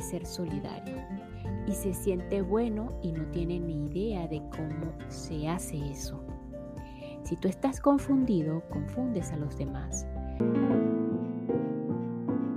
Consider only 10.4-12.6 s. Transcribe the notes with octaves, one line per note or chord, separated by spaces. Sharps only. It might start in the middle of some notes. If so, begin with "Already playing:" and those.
Already playing: A#2 F3 G#3 A#3
C#4
C4
A2 E3 A3 B3
A#2 F3
C3 D#3 A#3 C4
A#2 F3
A2 F3 B3 C#4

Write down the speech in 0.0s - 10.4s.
ser solidario. Y se siente bueno y no tiene ni idea de cómo se hace eso. Si tú estás confundido, confundes a los demás.